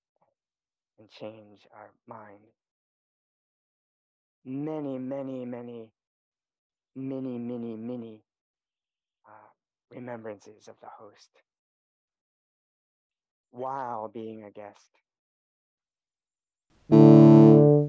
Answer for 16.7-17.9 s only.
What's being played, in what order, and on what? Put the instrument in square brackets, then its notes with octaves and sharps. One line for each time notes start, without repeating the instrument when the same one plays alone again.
[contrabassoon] A2 [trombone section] D3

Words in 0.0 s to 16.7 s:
and change our mind. Many, many, many, many, many, many uh, remembrances of the host while being a guest.